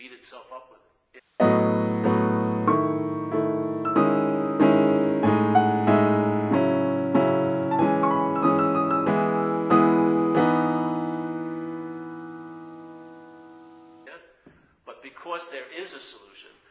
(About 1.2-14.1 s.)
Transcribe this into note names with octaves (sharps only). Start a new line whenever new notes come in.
A2 F#3 B3 D#5
A2 F#3 B3
D#3 A3 E4 C#6
D#3 A3 E4
E6
D#3 G#3 C#4 E4 D#6
D#3 G#3 C#4 E4
A2 G#3 D#4 G#5
F#5
A2 G#3 D#4 E5
C#3 F#3 C#4 E4
C#3 F#3 C#4 E4
A5
E3 G#3 C#4 G#5
C#6
B5
E6
E3 G#3 C#4 D#6
E6
D#6
E6
E3 G#3 B3 E4
E3 G#3 B3 E4 D#6
E3 B3 D#4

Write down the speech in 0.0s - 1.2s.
beat itself up with it.